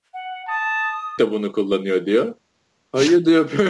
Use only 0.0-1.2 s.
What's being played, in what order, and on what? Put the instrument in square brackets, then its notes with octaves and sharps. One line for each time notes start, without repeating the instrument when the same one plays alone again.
[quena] F#5
[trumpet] A5 [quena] D#6